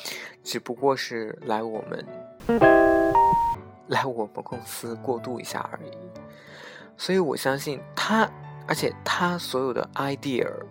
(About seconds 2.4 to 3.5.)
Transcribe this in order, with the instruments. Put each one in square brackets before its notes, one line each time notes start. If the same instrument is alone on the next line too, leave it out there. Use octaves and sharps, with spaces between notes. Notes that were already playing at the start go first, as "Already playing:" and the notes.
[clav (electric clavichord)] A#3
[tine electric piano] E4 E5 G#6 [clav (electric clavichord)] G4 C5 D#5
[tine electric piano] A#5